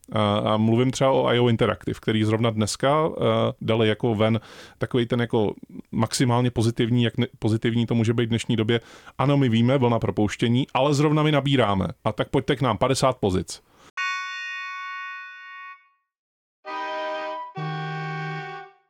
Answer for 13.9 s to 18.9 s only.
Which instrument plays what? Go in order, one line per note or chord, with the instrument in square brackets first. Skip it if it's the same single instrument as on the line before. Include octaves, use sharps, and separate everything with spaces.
[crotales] C#6 F#6 A#6 C#7 D#7 F7
[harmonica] D#4 G4 D#5 [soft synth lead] B5
[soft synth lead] D#3 [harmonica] F#4 G4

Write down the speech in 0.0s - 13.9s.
A, a mluvím třeba o IO Interactive, který zrovna dneska dali jako ven takový ten jako maximálně pozitivní, jak ne, pozitivní to může být v dnešní době. Ano, my víme, vlna propouštění, ale zrovna my nabíráme. A tak pojďte k nám, 50 pozic.